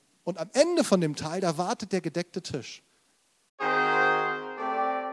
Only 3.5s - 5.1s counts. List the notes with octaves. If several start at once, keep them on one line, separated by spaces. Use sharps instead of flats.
D#3 C4 F#4 G#4 A#4 C5
A3 C4 G4 D5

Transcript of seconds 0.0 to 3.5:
Und am Ende von dem Teil, da wartet der gedeckte Tisch.